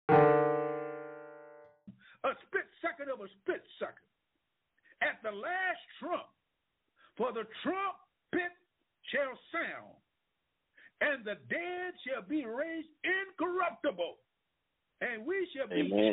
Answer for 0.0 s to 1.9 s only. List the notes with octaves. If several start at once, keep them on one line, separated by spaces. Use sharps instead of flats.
D3 D#3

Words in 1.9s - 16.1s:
A split second of a split second. At the last trump, for the trumpet shall sound, and the dead shall be raised incorruptible, and we shall be Amen.